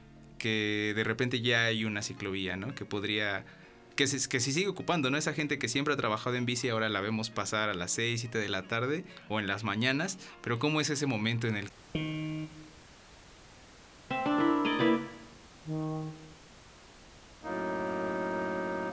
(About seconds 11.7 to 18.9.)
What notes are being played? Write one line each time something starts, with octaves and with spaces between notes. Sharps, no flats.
D#3
C4 E5
D4
E4 A#4
D5 D#5 G#5 A#5
A#3 E4 B4 D5
D#3
F#2 A2 A#3 D#4